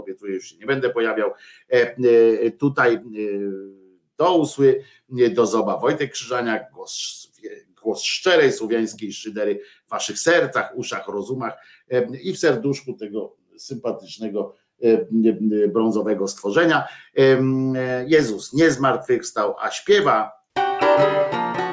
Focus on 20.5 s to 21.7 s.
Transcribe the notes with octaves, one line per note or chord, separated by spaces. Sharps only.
F#4 G4 F#5 G5
D4 E4 F#4 G4 A#4 D5
D3 G3 G#4
F3 A#3
F3 F#4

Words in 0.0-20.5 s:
obiecuję, już się nie będę pojawiał. Em, Tutaj em, do usły, do zoba Wojtek Krzyżaniak, głos, głos szczerej słowiańskiej szydery w waszych sercach, uszach, rozumach i w serduszku tego sympatycznego em, brązowego stworzenia. Jezus nie zmartwychwstał, a śpiewa